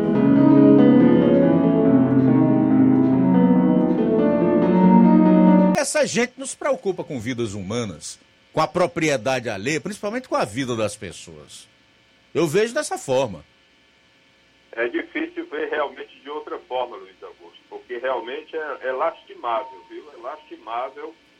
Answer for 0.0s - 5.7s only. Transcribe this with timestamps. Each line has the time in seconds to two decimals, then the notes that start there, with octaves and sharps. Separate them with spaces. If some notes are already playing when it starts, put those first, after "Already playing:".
Already playing: E3 G#3 B3
0.15 C#3
0.36 D#4
0.57 G#3
0.78 B3
1.00 F3
1.21 C#4
1.42 E3
1.63 A3
1.85 C3
2.06 C3
2.27 D#3
2.49 G#3
2.70 C3
2.91 E4
3.12 F#3
3.34 B3
3.55 D#3
3.76 F3
3.98 A3
4.18 D4
4.41 F3
4.62 F#3
4.83 A#3
5.04 D#4
5.25 F#3
5.47 D4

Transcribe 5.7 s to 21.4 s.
essa gente nos preocupa com vidas humanas, com a propriedade alheia, principalmente com a vida das pessoas. Eu vejo dessa forma. É difícil ver realmente de outra forma, Luiz Augusto, porque realmente é, é lastimável, viu? É lastimável